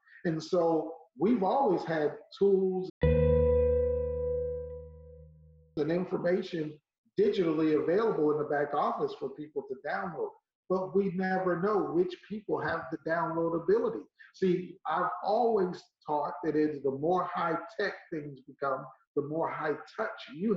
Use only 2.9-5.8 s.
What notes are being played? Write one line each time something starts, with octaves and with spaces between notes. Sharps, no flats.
D#2 B4 C5